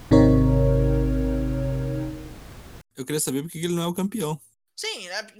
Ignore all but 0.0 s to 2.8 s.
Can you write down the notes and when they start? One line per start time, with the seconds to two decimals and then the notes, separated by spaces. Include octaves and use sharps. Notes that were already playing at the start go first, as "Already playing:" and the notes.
0.11 G#1 C3 C4 D#4 A#4 C#5